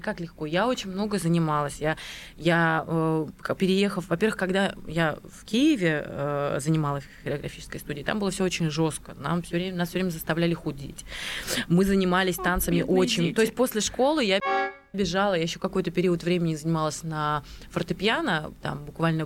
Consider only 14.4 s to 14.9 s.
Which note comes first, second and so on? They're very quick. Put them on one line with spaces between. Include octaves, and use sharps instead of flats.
C#5 G4 C#4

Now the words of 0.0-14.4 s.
как легко? Я очень много занималась. Я, я э, переехав, во-первых, когда я в Киеве э, занималась в хореографической студии, там было все очень жестко. Нам все время, нас все время заставляли худеть. Мы занимались танцами бедные очень. дети. То есть после школы я